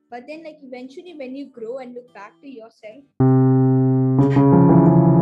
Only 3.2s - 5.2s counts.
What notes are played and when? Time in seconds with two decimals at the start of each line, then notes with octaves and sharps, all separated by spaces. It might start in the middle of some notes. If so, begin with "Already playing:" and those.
Already playing: C3
4.18 C#3
4.36 C#3
4.52 F3
4.69 E3
4.86 C#3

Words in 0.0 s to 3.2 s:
But then like eventually when you grow and look back to yourself,